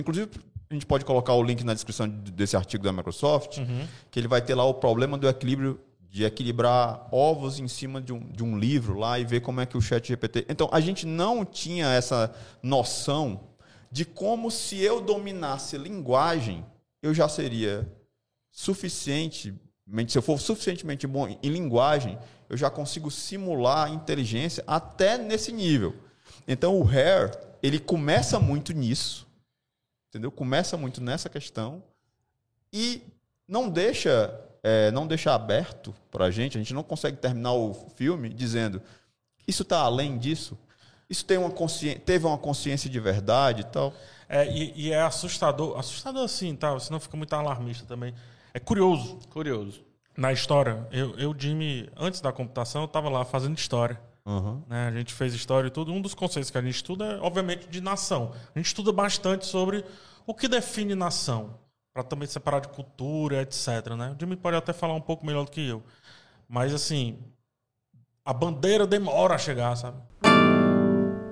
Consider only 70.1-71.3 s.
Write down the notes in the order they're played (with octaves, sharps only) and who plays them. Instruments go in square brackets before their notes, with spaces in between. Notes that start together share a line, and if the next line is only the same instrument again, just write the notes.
[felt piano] G#2 B2 E3 [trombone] G3 [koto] A3 D5 F5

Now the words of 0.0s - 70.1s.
Inclusive, a gente pode colocar o link na descrição de- desse artigo da Microsoft, que ele vai ter lá o problema do equilíbrio de equilibrar ovos em cima de um, de um livro lá e ver como é que o chat GPT... Então, a gente não tinha essa noção de como se eu dominasse linguagem, eu já seria suficientemente, se eu for suficientemente bom em linguagem, eu já consigo simular inteligência até nesse nível. Então o Hare, ele começa muito nisso, entendeu? Começa muito nessa questão e não deixa, é, não deixa aberto para a gente. A gente não consegue terminar o filme dizendo isso está além disso. Isso tem uma teve uma consciência de verdade e tal. É, e, e é assustador. Assustador assim, tá? Senão fica muito alarmista também. É curioso. Curioso. Na história, eu, eu Jimmy, antes da computação, eu tava lá fazendo história. Né? A gente fez história e tudo. Um dos conceitos que a gente estuda é, obviamente, de nação. A gente estuda bastante sobre o que define nação. Para também separar de cultura, etc. Né? O Jimmy pode até falar um pouco melhor do que eu. Mas, assim, a bandeira demora a chegar, sabe?